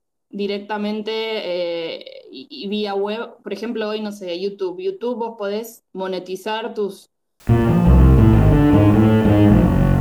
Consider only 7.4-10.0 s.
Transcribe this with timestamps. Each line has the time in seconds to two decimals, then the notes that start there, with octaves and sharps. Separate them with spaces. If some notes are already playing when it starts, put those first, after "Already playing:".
7.49 A#2
7.69 F3
7.87 C2
8.18 A2
8.33 G#1
8.51 D3
8.73 G#2
8.94 A2
9.25 G#2
9.50 A#1
9.64 F#1